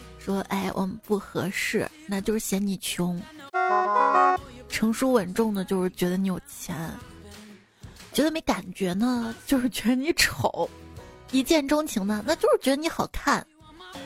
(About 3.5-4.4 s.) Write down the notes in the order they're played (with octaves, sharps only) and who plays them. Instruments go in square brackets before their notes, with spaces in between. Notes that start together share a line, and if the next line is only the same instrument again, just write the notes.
[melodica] F#4 F5
G#3
G#3
C#4 B4
F#4 D#5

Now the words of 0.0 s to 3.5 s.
说哎我们不合适，那就是嫌你穷；